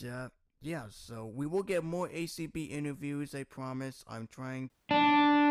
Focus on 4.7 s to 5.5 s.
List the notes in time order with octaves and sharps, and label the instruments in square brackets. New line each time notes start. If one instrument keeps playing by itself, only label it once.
[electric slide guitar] D4